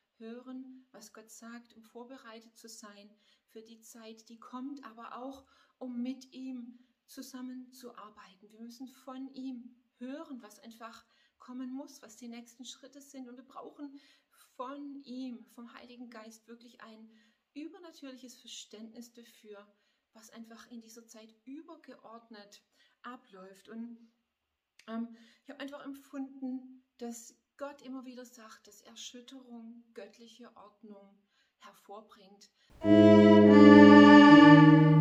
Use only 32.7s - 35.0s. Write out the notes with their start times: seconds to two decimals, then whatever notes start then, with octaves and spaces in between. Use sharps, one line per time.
32.85 G#2 E4
33.49 D4
34.29 D#3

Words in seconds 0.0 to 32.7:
hören, was Gott sagt, um vorbereitet zu sein für die Zeit, die kommt, aber auch um mit ihm zusammenzuarbeiten. Wir müssen von ihm hören, was einfach kommen muss, was die nächsten Schritte sind. Und wir brauchen von ihm, vom Heiligen Geist, wirklich ein übernatürliches Verständnis dafür, was einfach in dieser Zeit übergeordnet abläuft. Und ähm, ich habe einfach empfunden, dass Gott immer wieder sagt, dass Erschütterung göttliche Ordnung hervorbringt.